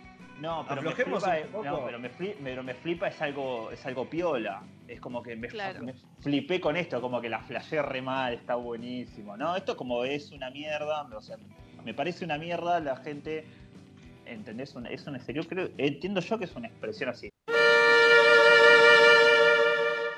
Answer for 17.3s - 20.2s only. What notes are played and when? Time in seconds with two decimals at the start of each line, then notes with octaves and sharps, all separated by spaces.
17.51 A#4 D5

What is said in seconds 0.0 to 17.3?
No, pero me, flipa, un no, pero me fli- pero me flipa es algo, es algo piola. Es como que me, Claro. me flipé con esto, como que la flasheé re mal, está buenísimo. No, esto como es una mierda, o sea, me parece una mierda la gente. ¿Entendés? Es serio, creo, entiendo yo que es una expresión así.